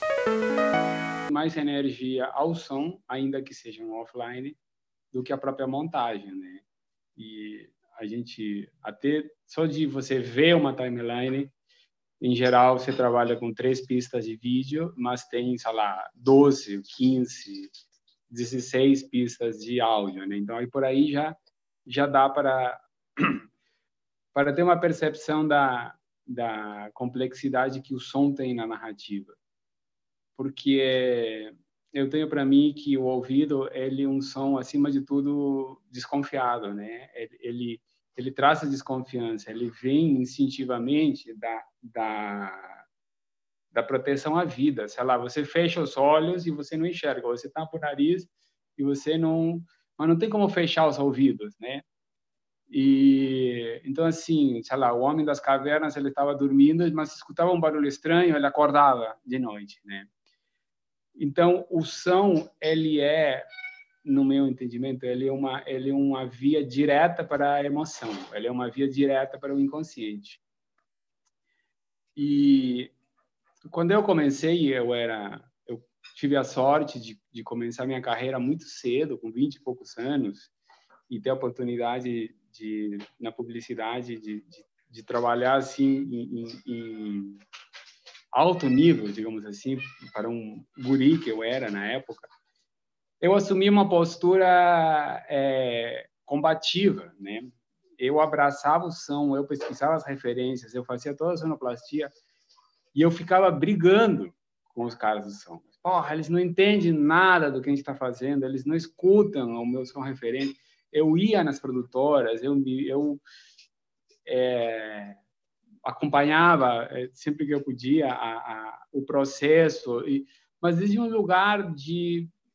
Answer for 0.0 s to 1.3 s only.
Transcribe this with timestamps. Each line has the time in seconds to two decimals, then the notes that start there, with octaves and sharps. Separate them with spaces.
0.02 D#5
0.10 C#5
0.18 B4
0.26 A3 A4
0.42 B4
0.50 C#4
0.58 D#5
0.73 E3 F#5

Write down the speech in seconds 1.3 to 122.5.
mais energia ao som, ainda que seja um offline, do que a própria montagem, né? E a gente até só de você ver uma timeline, em geral você trabalha com três pistas de vídeo, mas tem, sei lá, 12, 15, 16 pistas de áudio, né? Então aí por aí já já dá para para ter uma percepção da da complexidade que o som tem na narrativa porque eu tenho para mim que o ouvido ele é um som acima de tudo desconfiado, né? Ele ele traz a desconfiança, ele vem instintivamente da da da proteção à vida. Sei lá, você fecha os olhos e você não enxerga, você tampa o nariz e você não, mas não tem como fechar os ouvidos, né? E então assim, sei lá, o homem das cavernas ele estava dormindo, mas escutava um barulho estranho, ele acordava de noite, né? Então, o som, ele é, no meu entendimento, ele é uma, ele é uma via direta para a emoção, ele é uma via direta para o inconsciente. E quando eu comecei, eu era, eu tive a sorte de, de começar minha carreira muito cedo, com 20 e poucos anos, e ter a oportunidade de, na publicidade, de, de, de trabalhar assim em, em alto nível, digamos assim, para um guri que eu era na época, eu assumi uma postura é, combativa, né? Eu abraçava o som, eu pesquisava as referências, eu fazia toda a sonoplastia e eu ficava brigando com os caras do som. Porra, eles não entendem nada do que a gente está fazendo, eles não escutam o meu som referente. Eu ia nas produtoras, eu, eu é, acompanhava eh, sempre que eu podia a, a, o processo, e, mas desde um lugar de,